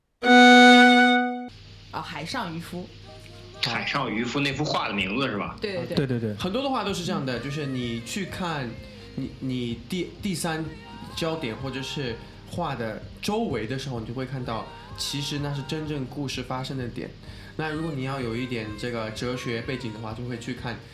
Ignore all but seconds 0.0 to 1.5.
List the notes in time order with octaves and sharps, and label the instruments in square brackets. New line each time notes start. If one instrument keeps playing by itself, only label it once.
[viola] B3 F#5